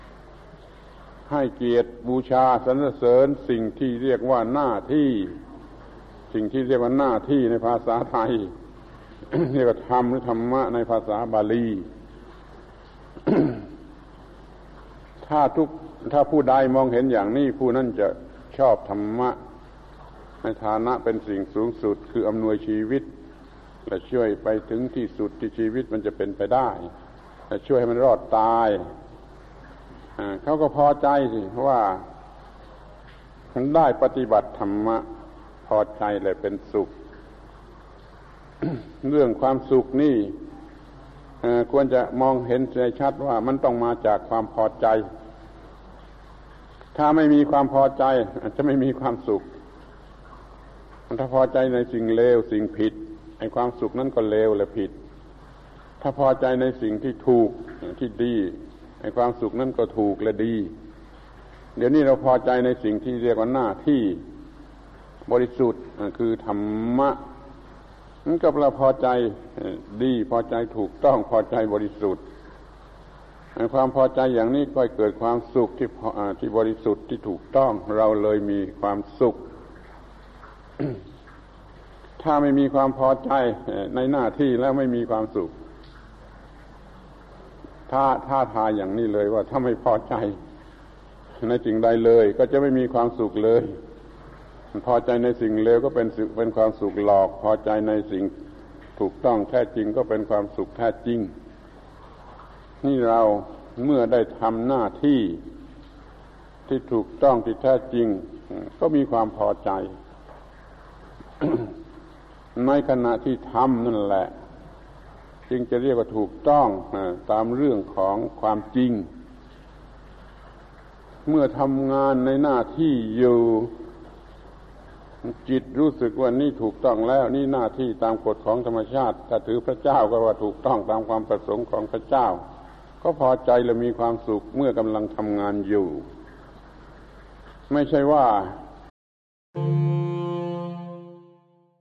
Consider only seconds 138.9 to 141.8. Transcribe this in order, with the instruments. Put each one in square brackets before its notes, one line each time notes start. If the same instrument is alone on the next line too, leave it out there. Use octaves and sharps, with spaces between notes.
[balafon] D3 [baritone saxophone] F3